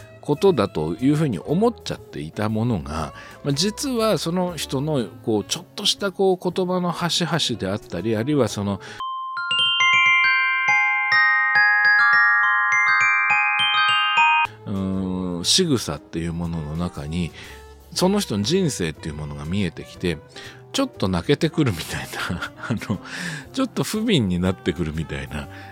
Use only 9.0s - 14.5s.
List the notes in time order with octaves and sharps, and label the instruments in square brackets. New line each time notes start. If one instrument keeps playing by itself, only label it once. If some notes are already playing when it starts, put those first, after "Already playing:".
Already playing: [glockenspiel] C6
F6
F7
G7
F7
C6 C7
D7
C7
G6
G#5 C7
D#6 G6 A#6
G#5 G#6
G#6
D6 F6
A#6
C6
C7
D#6 G6
D7
G#5 D#7
G7
D#6 G6
F7
A#5 D#7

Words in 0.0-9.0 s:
ことだというふうに思っちゃっていたものが、実はその人のこうちょっとしたこう言葉の端々であったりあるいはその